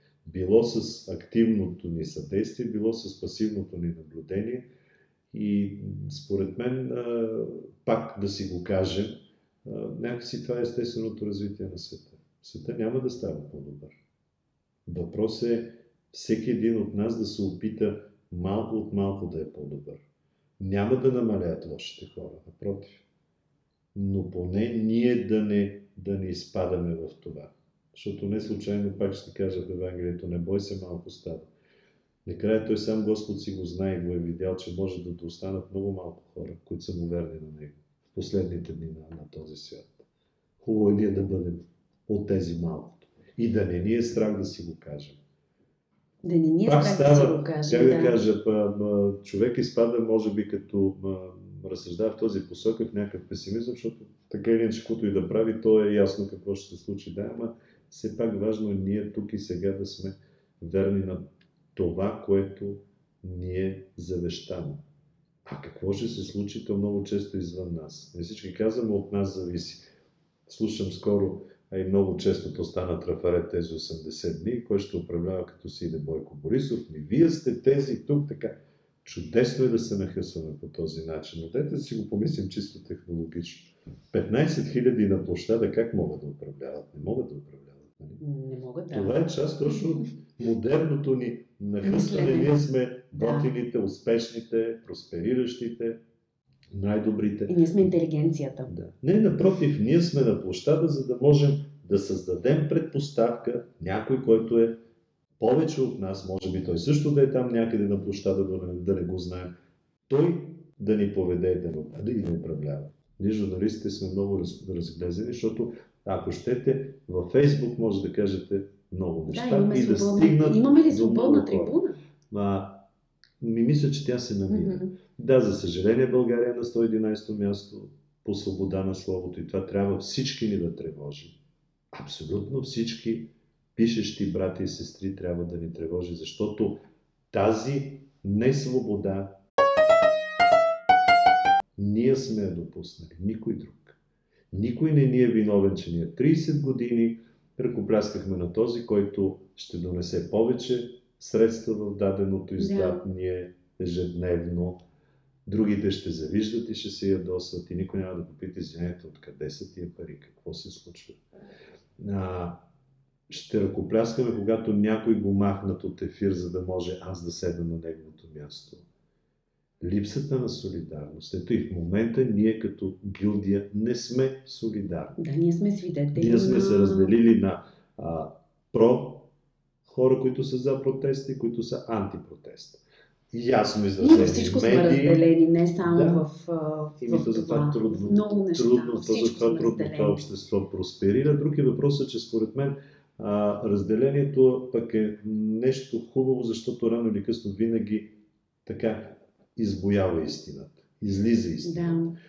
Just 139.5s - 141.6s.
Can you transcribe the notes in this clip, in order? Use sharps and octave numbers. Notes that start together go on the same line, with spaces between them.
C#5
D#5
E5
D#5
F5
E5
F#5
F5
F#5
G5